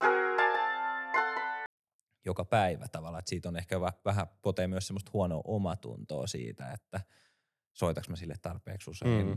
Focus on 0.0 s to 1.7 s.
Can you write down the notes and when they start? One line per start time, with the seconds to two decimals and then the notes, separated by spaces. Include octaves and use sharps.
0.01 C4 F#4 G#4 A#4
0.38 D5 F5 G#5 A5
0.54 A5
1.14 A4 F#5 C6
1.36 B5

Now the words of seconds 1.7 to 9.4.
joka päivä tavallaan, että siitä on ehkä vähän potee myös semmoista huonoa omatuntoa siitä, että soitaks mä sille tarpeeksi usein, mm.